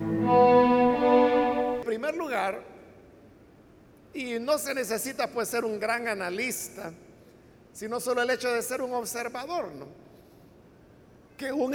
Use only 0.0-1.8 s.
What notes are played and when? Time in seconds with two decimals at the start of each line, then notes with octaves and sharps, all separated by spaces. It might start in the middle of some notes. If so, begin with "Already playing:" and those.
Already playing: A2 E3
0.24 B3
0.93 B3 D4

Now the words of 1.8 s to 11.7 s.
primer lugar, y no se necesita pues ser un gran analista, sino solo el hecho de ser un observador, ¿no? Que un